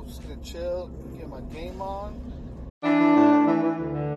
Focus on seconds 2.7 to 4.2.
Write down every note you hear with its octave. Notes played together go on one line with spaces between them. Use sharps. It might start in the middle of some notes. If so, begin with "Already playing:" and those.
E3 D4
E3
A2
A2
E3
E3
D2
D3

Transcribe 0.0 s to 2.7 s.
I was just gonna chill, get my game on.